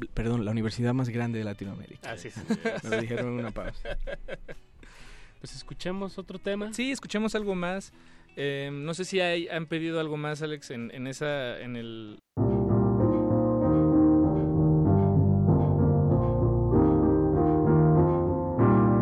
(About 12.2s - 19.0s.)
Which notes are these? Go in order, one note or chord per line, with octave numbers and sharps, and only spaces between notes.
C2 A#2 G3
C2 A#2 G3
A#2 F3 C4 D#4
A#2 F3 C4 D#4
D#2 D#3 C4 D#4
D#2 D#3 C4 D#4
F1 D#2 D#3
F1 D#2 D#3
G1 G2 G3
G1 G2 G3
G1 F2 F3 A#3
G1 F2 F3 A#3
A#1 A#2 F3 C4
A#1 A#2 F3 C4
F2 D#3 A#3 D#4 G4
F2 D#3 A#3 D#4 G4
D#2 D#3 A#3 F4
D#2 D#3 A#3 F4
F2 F3 C4
F2 F3 C4
C2 A#2 G3 D#4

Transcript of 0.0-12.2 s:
perdón, la universidad más grande de Latinoamérica. Así es. Me lo dijeron en una pausa. Pues escuchemos otro tema. Sí, escuchemos algo más. Eh, no sé si hay, han pedido algo más, Alex, en, en esa, en, el,